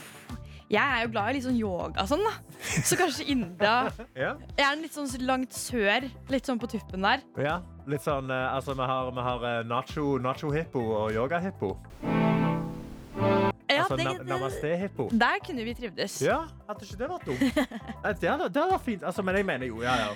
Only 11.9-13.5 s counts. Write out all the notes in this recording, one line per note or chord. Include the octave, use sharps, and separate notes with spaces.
C3 E3 A3 D4
A2 G3 D4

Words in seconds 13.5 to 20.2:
Ja, altså det- na namaste-hippo. Der kunne vi trivdes. Ja, hadde ikke det vært dumt? Det hadde, vært fint. Altså, men jeg mener jo, ja, ja.